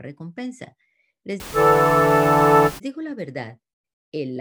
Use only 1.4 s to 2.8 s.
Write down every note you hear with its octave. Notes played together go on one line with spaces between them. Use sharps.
D3 E3 A4